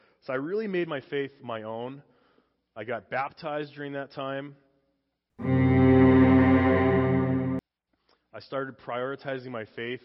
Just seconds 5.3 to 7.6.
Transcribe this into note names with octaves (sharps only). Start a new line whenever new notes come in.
F#2 C3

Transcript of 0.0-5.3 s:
So I really made my faith my own. I got baptized during that time.